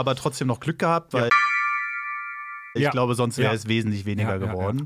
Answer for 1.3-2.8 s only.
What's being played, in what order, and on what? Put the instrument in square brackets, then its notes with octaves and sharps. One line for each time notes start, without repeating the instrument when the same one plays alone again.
[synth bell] D6 F6 A6 B6 C#7 D7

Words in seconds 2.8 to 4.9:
ich Ja. glaube, sonst wäre Ja. es wesentlich weniger geworden.